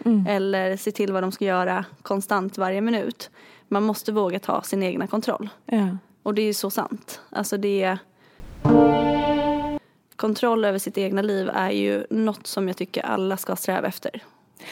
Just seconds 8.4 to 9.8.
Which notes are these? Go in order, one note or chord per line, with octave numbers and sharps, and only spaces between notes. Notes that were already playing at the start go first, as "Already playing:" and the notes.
D3 A#3 D4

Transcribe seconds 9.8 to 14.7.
Kontroll över sitt egna liv är ju något som jag tycker alla ska sträva efter.